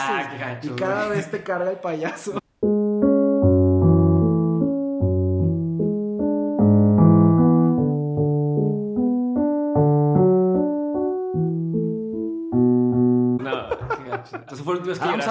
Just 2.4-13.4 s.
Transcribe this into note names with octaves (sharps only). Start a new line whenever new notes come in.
G#3
C#4
F#2
E3
A3
C#4
F#2
E3
G#3
D4
G#2
E3
B3
D3
D3
G#3
B3
D4
D3
F#3
D4
F#4
E3
A3
E4
B2
B2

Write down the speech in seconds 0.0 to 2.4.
Ah, qué gacho, y cada güey. vez te carga el payaso.